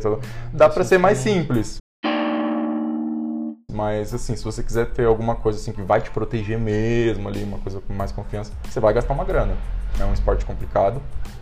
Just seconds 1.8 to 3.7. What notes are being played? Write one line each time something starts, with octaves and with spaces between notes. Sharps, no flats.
A#3 D4 D#4 D5 G5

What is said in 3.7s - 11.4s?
mas assim, se você quiser ter alguma coisa assim que vai te proteger mesmo ali, uma coisa com mais confiança, você vai gastar uma grana. É um esporte complicado.